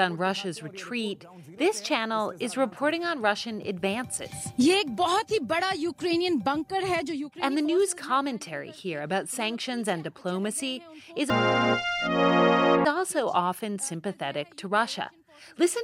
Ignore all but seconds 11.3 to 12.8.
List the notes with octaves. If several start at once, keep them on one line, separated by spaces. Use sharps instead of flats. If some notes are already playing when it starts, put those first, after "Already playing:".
Already playing: A#2 G#3 C4 F5
F3 A#3 C#4 D#5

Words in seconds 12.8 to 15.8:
also often sympathetic to Russia. Listen